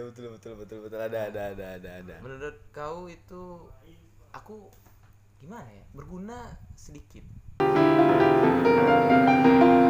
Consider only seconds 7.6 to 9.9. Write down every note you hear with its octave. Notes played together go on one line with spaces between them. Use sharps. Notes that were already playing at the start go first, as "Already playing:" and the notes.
Already playing: E1 D3 F4 G4
D3 E4
F4
E1
G4
F2 A4
A#4
G1
F5
C3 F5
G5
F2 A#4
F4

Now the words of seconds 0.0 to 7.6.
betul betul betul betul. Ada ada ada ada ada. Menurut kau itu aku gimana ya? Berguna sedikit